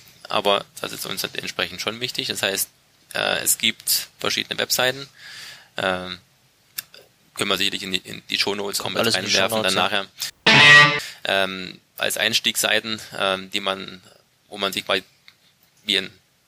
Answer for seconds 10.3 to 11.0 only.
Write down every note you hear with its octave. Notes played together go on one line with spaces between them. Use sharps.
A3
C#3
D3